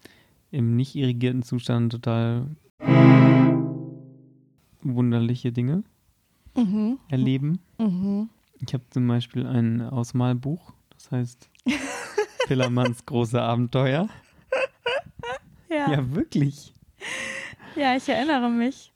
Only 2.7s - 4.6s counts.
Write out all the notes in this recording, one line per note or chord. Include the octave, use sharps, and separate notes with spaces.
C3 D#3 G#3 C4 E4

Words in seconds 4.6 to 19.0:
wunderliche Dinge Mhm. erleben. Mhm. Ich habe zum Beispiel ein Ausmalbuch, das heißt Pillermanns große Abenteuer. Ja. ja. Ja, wirklich. ich erinnere mich.